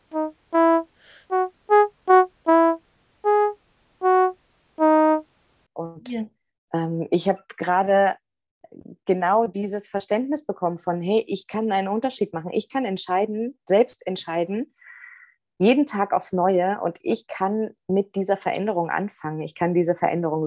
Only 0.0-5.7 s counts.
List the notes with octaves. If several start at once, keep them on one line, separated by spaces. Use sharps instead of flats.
D#4
E4
F#4
G#4
F#4
E4
G#4
F#4
D#4